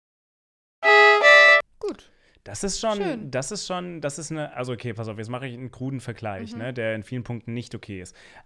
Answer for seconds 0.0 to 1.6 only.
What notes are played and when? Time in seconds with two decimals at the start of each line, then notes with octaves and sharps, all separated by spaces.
0.84 G#4 E5
1.23 D5 E5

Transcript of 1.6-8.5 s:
gut. Das ist schon, Schön. das ist schon, das ist eine, also okay, pass auf, jetzt mache ich einen kruden Vergleich, mhm. ne, der in vielen Punkten nicht okay ist.